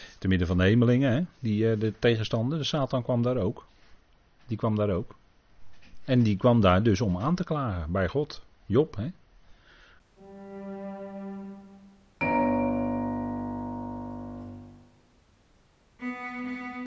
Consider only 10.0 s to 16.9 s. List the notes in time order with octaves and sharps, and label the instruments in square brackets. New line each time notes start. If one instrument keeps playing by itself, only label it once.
[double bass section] G3
[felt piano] G1 C#4 A#5 D7
[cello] B3
B3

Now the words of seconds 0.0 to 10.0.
te midden van de hemelingen, hè? Die, de tegenstander, de Satan kwam daar ook. Die kwam daar ook. En die kwam daar dus om aan te klagen bij God. Job, hè.